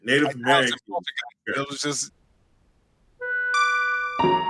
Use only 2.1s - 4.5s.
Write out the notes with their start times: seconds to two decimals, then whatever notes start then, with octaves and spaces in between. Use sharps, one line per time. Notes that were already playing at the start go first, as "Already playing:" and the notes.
3.21 B4
3.54 D6
4.19 F#3 A#5